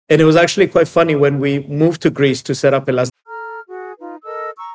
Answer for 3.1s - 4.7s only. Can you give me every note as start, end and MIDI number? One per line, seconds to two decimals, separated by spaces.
3.27 3.61 69
3.27 3.61 82
3.27 3.61 89
3.67 3.92 66
3.67 3.92 68
3.99 4.17 63
3.99 4.17 65
3.99 4.17 71
4.24 4.50 69
4.24 4.50 70
4.24 4.50 75
4.24 4.50 88
4.58 4.72 82
4.58 4.72 85
4.58 4.72 88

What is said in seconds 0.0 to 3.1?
And it was actually quite funny when we moved to Greece to set up Hellas